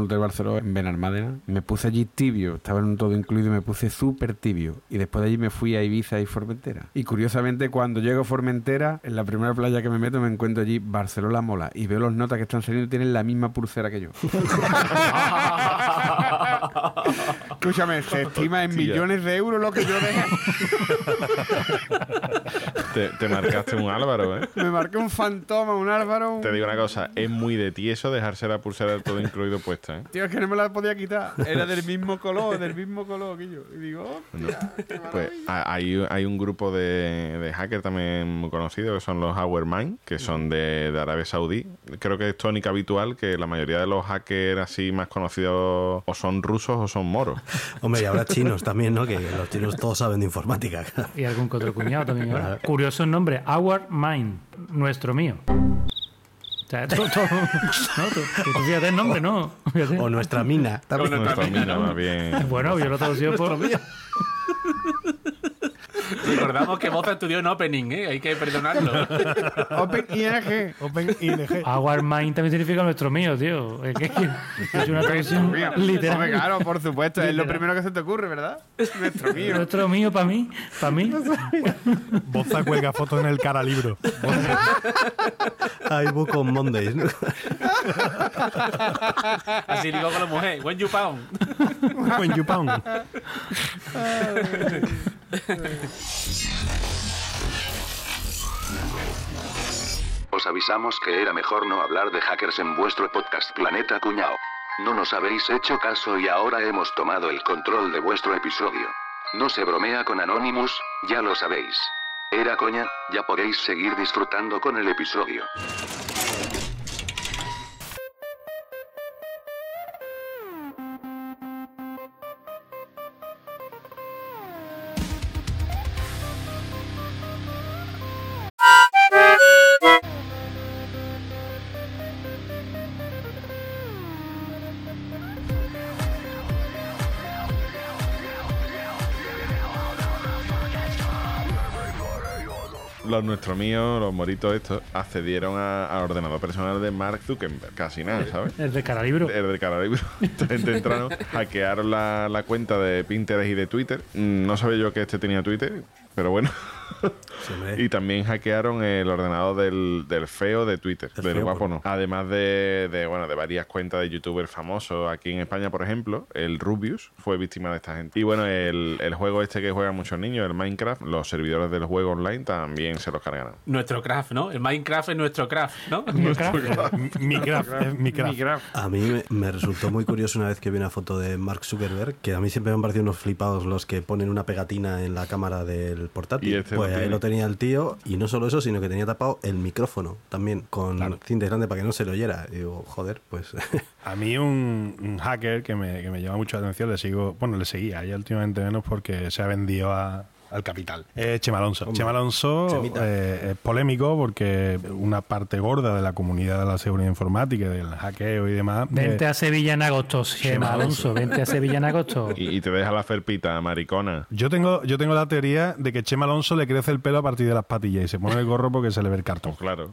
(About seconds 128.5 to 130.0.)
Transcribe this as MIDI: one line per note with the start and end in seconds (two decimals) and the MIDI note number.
128.60 128.83 82
128.60 128.83 83
128.60 128.83 89
128.60 128.83 91
128.92 129.05 79
129.12 129.33 67
129.12 129.33 68
129.12 129.33 75
129.37 129.76 73
129.37 129.76 90
129.82 129.96 64
129.82 129.96 71
129.82 129.96 77
129.82 129.96 85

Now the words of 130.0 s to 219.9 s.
Los nuestros míos, los moritos estos, accedieron a- al ordenador personal de Mark Zuckerberg. Casi nada, ¿sabes? El de cara libro. El del cara libro. Esta gente entraron, hackearon la, la cuenta de Pinterest y de Twitter. Mm, No sabía yo que este tenía Twitter, pero bueno. Sí. Y también hackearon el ordenador del, del feo de Twitter, El del feo, guapo ¿por no. Además de, de, bueno, de varias cuentas de youtubers famosos aquí en España, por ejemplo, el Rubius fue víctima de esta gente. Y bueno, el, el juego este que juegan muchos niños, el Minecraft, los servidores del juego online también se los cargaron. Nuestro craft, ¿no? El Minecraft es nuestro craft, ¿no? Mi craft, mi craft. Mi. A mí me, me resultó muy curioso una vez que vi una foto de Mark Zuckerberg, que a mí siempre me han parecido unos flipados los que ponen una pegatina en la cámara del portátil. Y este pues ahí lo tenía el tío, y no solo eso, sino que tenía tapado el micrófono también, con cinta grande para que no se lo oyera. Y digo, joder, pues... A mí un, un hacker que me, que me llama mucho la atención, le sigo, bueno, le seguía ya últimamente menos porque se ha vendido a- al capital. Es Chema Alonso. Hombre, Chema Alonso eh, es polémico porque una parte gorda de la comunidad de la seguridad informática, del hackeo y demás. Vente eh, a Sevilla en agosto, Chema Alonso. Vente a Sevilla en agosto. Y, y te deja la felpita, maricona. yo tengo, yo tengo la teoría de que Chema Alonso le crece el pelo a partir de las patillas y se pone el gorro porque se le ve el cartón. Pues claro.